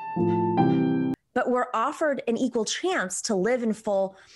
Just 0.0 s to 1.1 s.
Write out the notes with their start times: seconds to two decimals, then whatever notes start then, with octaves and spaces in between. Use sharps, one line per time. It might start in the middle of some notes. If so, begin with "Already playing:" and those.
Already playing: A5
0.16 A2 F3
0.57 C3 E3 G3 G5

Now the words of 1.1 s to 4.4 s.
but were offered an equal chance to live in full